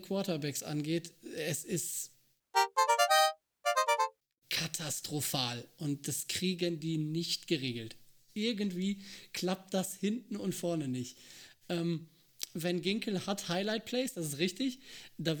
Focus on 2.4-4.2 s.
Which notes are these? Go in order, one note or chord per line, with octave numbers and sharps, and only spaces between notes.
G4 A#4
A4 C5
A#4 D5
D5 F5
D#5 G5
D5 F5
C5 D#5
A#4 D5
A4 C5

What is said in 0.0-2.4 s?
Quarterbacks angeht, es ist